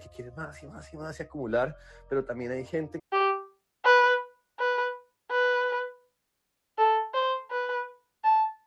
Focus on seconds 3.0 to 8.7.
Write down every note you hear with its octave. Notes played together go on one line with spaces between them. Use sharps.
G4
B4
B4
B4
A4
C5
B4
A5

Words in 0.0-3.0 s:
que quiere más y más y más y acumular, pero también hay gente